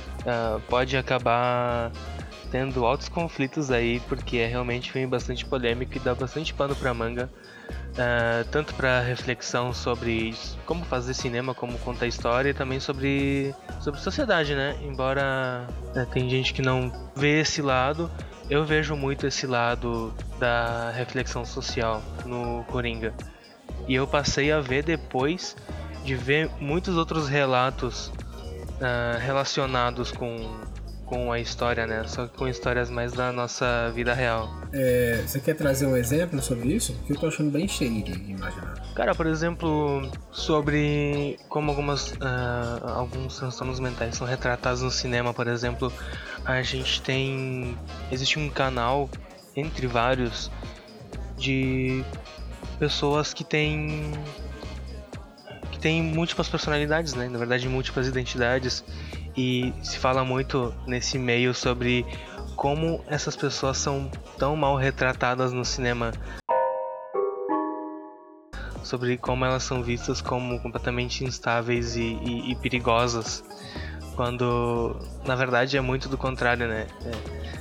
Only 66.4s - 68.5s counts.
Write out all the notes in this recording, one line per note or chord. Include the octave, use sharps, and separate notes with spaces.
C5 D#5 E5 G5 A#5 B5
G4 G#4 B4 G5
D#4 F4 D#5 C#6